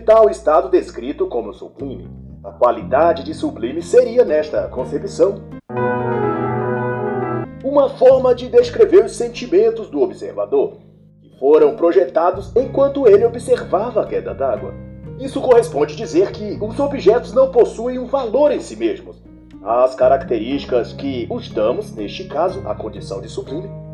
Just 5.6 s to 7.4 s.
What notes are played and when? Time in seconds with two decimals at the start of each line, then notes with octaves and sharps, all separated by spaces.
5.69 B2
5.77 B4
5.85 B2
5.99 B2 A#4
6.12 B2 G#4
6.23 E4
6.30 B2 G4
6.46 B2 G#4
6.61 B2 B4
6.76 B2 B4
6.92 B2 G#4
7.07 B2 G4
7.22 B2 E4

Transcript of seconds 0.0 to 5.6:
tal estado descrito como sublime. A qualidade de sublime seria, nesta concepção,